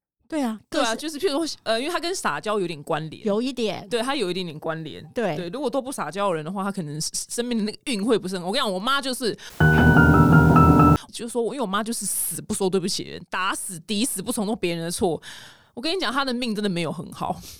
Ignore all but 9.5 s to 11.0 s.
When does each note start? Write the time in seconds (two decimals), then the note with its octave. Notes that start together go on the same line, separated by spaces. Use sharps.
9.60 D#2 F#6
9.78 E1 F#6
9.96 D3 F6
10.14 E1 E6
10.32 D#2 F6
10.50 E1
10.56 E6
10.68 D3
10.79 E6